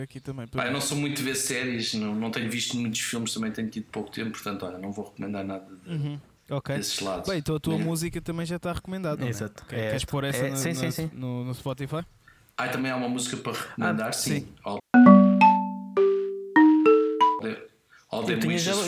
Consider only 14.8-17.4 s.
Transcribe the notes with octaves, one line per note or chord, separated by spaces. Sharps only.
B3
G3
A5
G4
D#4
A4
B5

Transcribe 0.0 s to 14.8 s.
aqui também. Pá, eu não sou muito de ver séries, não, não tenho visto muitos filmes, também tenho tido pouco tempo, portanto, olha, não vou recomendar nada de- Uhum. Ok. desses lados. Bem, então a tua Nem- música também já está recomendada. não é? Exato. Ok, É Queres esta. pôr essa É, na- sim, na- sim, sim. No, no Spotify? Ah, também há uma música para recomendar, Ah, sim. sim. All